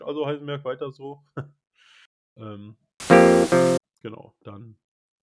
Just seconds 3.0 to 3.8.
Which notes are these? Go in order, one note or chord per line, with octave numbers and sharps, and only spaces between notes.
F2 F3 A#3 G4
C3 F3